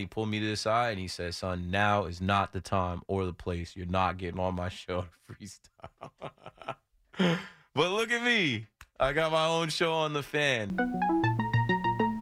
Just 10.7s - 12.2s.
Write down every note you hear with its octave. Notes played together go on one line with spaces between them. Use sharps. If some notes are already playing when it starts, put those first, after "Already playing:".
Already playing: F#3 E4
B3 F#5
F#3
G#5
E4
A#2 A5
A3 A#5
A#2 A#5
F#3 A#5
A#2 A#5
A3 A#5